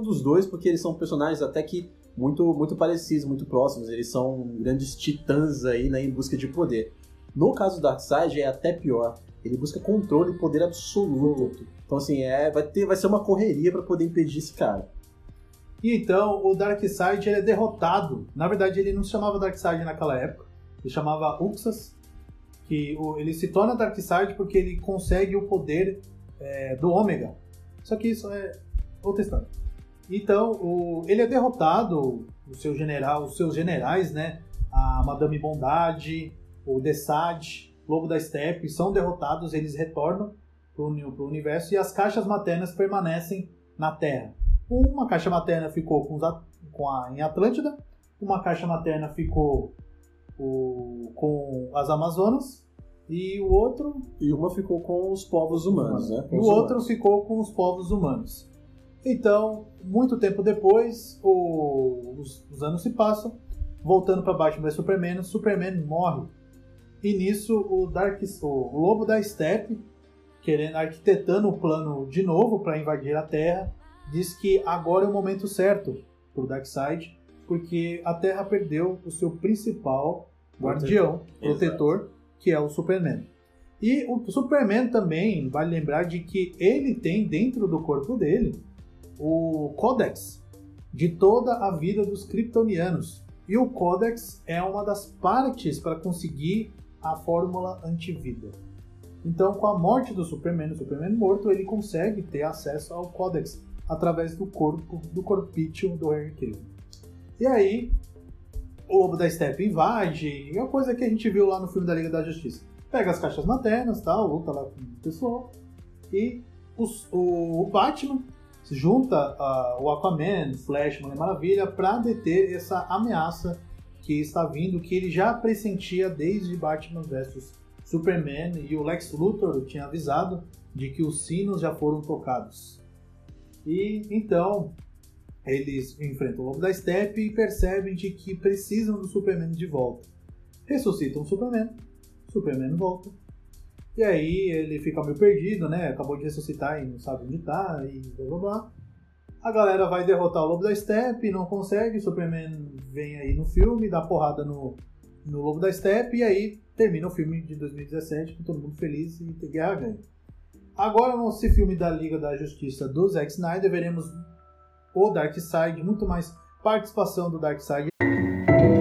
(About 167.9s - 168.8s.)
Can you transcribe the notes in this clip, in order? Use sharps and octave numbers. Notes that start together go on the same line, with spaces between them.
A#2 C#4 F4 A#6 B6
F#2
E1 C#2 D3 F4 E5 B6
G2 A#2 E3 B3 D#4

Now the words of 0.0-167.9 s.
dos dois porque eles são personagens até que muito, muito parecidos, muito próximos. Eles são grandes titãs aí, né, em busca de poder. No caso do Darkseid é até pior. Ele busca controle e poder absoluto. Então, assim, é, vai, ter, vai ser uma correria pra poder impedir esse cara. E então o Darkseid ele é derrotado. Na verdade, ele não se chamava Darkseid naquela época. Ele chamava Uxas. Que o- ele se torna Darkseid porque ele consegue o poder é, do Ômega. Só que isso é outra história. Então, o- ele é derrotado, o seu general, os seus generais, né? A Madame Bondade, o Desad, Lobo da Steppe, são derrotados, eles retornam para o universo e as caixas maternas permanecem na Terra. Uma caixa materna ficou com, os com a, em Atlântida, uma caixa materna ficou o- com as Amazonas e o outro E uma ficou com os povos humanos, né? Com e o outro humanos. ficou com os povos humanos. Então, muito tempo depois, o- os, os anos se passam, voltando para Batman vs Superman, Superman morre. E nisso o Dark o, Lobo da Steppe, querendo arquitetando o plano de novo para invadir a Terra, diz que agora é o momento certo para o Darkseid, porque a Terra perdeu o seu principal guardião, Exato. protetor, que é o Superman. E o Superman também, vale lembrar de que ele tem dentro do corpo dele o Codex de toda a vida dos Kryptonianos. E o Codex é uma das partes para conseguir a fórmula antivida. Então, com a morte do Superman, o Superman morto, ele consegue ter acesso ao Codex através do corpo, do corpício do Henry Cavill. E aí, o Lobo da Steppe invade, é uma coisa que a gente viu lá no filme da Liga da Justiça. Pega as caixas maternas, tal, luta lá com o pessoal, e os- o Batman se junta a- o Aquaman, Flash, Mulher Maravilha, para deter essa ameaça que está vindo, que ele já pressentia desde Batman vs Superman, e o Lex Luthor tinha avisado de que os sinos já foram tocados. E então eles enfrentam o Lobo da Steppe e percebem de que precisam do Superman de volta. Ressuscitam o Superman, Superman volta. E aí ele fica meio perdido, né? Acabou de ressuscitar e não sabe onde tá, e blá blá blá. A galera vai derrotar o Lobo da Steppe, não consegue, Superman vem aí no filme, dá porrada no, no Lobo da Steppe, e aí termina o filme de 2017 com todo mundo feliz e guerra ganha. Agora, nesse filme da Liga da Justiça do Zack Snyder, veremos o Darkseid, muito mais participação do Darkseid.